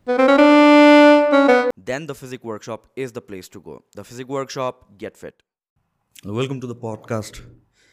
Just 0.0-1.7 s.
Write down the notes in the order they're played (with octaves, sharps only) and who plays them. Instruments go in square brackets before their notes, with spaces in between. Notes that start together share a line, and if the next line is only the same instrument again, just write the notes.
[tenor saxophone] B3
C4
C#4
D4
C#4
B3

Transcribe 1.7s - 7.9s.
then the physique workshop is the place to go the physique workshop get fit welcome to the podcast